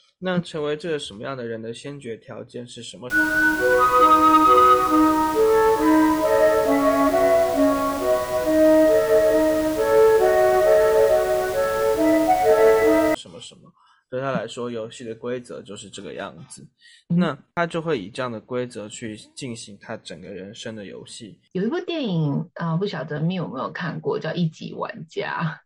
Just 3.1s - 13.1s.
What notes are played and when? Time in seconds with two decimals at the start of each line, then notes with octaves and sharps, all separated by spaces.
3.13 D#4 F#6
3.35 F#6
3.57 F#4 B4 F#6
3.79 D#6
4.01 D#4
4.45 F#4 B4
4.89 D#4
5.34 A4 C#5
5.78 D#4 B5
6.22 A4 C#5 D#5
6.66 C#4 E5
6.80 D#5
6.93 E5
7.04 D#5
7.11 F#4 B4 E5
7.55 C#4 D#5
7.99 F#4 B4 D#5
8.21 D#5
8.43 D#4 D#5
8.88 A4 C#5
9.31 D#4
9.76 A4 C#5
10.19 F#4 D#5
10.64 A4 C#5
11.09 F#4
11.53 A4 C#5
11.97 D#4 E5
12.27 F#5
12.41 A4 C#5 D#5
12.56 E5
12.85 D#4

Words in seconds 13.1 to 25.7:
什么什么？对他来说，游戏的规则就是这个样子，那他就会以这样的规则去进行他整个人生的游戏。有一部电影啊，不晓得你有没有看过，叫《一级玩家》。